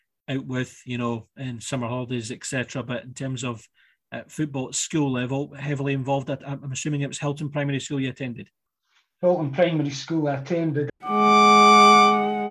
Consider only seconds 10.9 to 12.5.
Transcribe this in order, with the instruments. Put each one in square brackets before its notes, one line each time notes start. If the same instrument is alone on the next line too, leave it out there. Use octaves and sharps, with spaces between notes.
[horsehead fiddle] G#3 F#5 [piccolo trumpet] D6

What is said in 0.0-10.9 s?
out with you know in summer holidays, etc. But in terms of uh, football at school level, heavily involved. At, I'm assuming it was Hilton Primary School you attended. Hilton Primary School I attended.